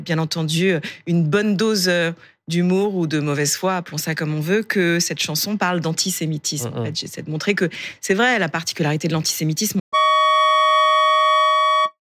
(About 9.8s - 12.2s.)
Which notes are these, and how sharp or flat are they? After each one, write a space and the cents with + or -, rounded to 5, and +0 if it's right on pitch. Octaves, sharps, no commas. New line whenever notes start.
D#5 +0 C#6 +25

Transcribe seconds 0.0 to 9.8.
bien entendu une bonne dose euh, d'humour ou de mauvaise foi, appelons ça comme on veut, que cette chanson parle d'antisémitisme. En fait, j'essaie de montrer que c'est vrai, la particularité de l'antisémitisme,